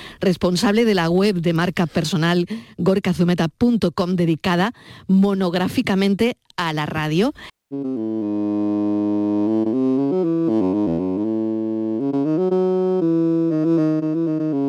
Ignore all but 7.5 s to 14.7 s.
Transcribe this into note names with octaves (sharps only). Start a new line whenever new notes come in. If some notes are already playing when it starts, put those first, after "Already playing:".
C#3
C3
A2
G#2
A2
A2
C3
C#3
F#3
E3
A2
F#2
G#2
E2
F#2
G#2
A2
C#3
C#3
D#3
F#3
F#3
E3
D#3
E3
D#3
D#3
E3
D#3
D#3
C#3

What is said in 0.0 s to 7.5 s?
responsable de la web de marca personal gorkazumeta.com dedicada monográficamente a la radio